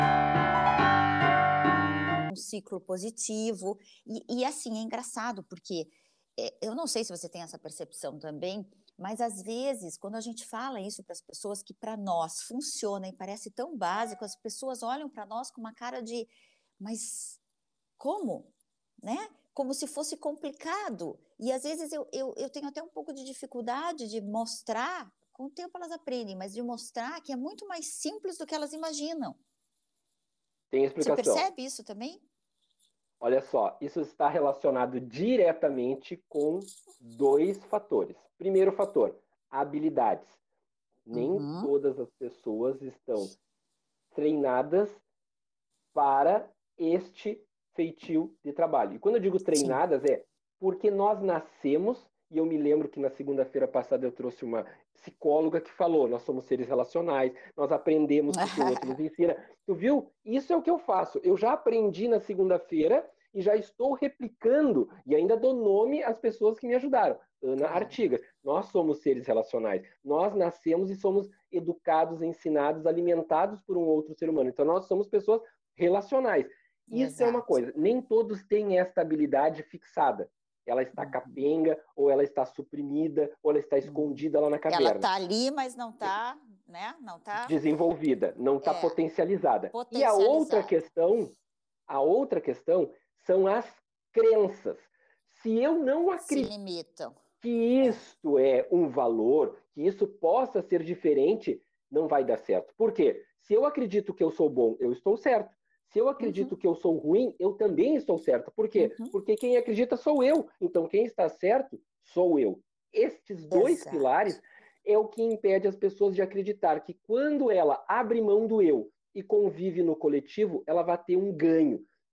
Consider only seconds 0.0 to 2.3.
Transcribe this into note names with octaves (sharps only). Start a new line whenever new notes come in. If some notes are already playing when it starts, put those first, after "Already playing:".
Already playing: D2 D3 G5
D2 D3
B5
G#5
G2 D3 G5
G2 D3 F5
G2 D#3
D#3 F5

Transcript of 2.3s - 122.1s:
um ciclo positivo. E, e assim, é engraçado, porque é, eu não sei se você tem essa percepção também, mas às vezes, quando a gente fala isso para as pessoas que para nós funciona e parece tão básico, as pessoas olham para nós com uma cara de, mas como? Né? Como se fosse complicado. E às vezes eu, eu, eu tenho até um pouco de dificuldade de mostrar com o tempo elas aprendem, mas de mostrar que é muito mais simples do que elas imaginam. Tem explicação. Você percebe isso também? Olha só, isso está relacionado diretamente com dois fatores. Primeiro fator, habilidades. Nem uhum. todas as pessoas estão treinadas para este feitio de trabalho. E quando eu digo treinadas, Sim. é porque nós nascemos e eu me lembro que na segunda-feira passada eu trouxe uma psicóloga que falou: nós somos seres relacionais, nós aprendemos o que o outro nos ensina. Tu viu? Isso é o que eu faço. Eu já aprendi na segunda-feira e já estou replicando e ainda dou nome às pessoas que me ajudaram. Ana Artigas, nós somos seres relacionais. Nós nascemos e somos educados, ensinados, alimentados por um outro ser humano. Então nós somos pessoas relacionais. Isso Exato. é uma coisa. Nem todos têm esta habilidade fixada ela está uhum. capenga, ou ela está suprimida, ou ela está uhum. escondida lá na caverna. Ela está ali, mas não está, né? Não está desenvolvida, não está é. potencializada. E a outra questão, a outra questão são as crenças. Se eu não acredito que isto é um valor, que isso possa ser diferente, não vai dar certo. Por quê? Se eu acredito que eu sou bom, eu estou certo. Se eu acredito uhum. que eu sou ruim, eu também estou certo. Por quê? Uhum. Porque quem acredita sou eu. Então, quem está certo sou eu. Estes dois Exato. pilares é o que impede as pessoas de acreditar que quando ela abre mão do eu e convive no coletivo, ela vai ter um ganho.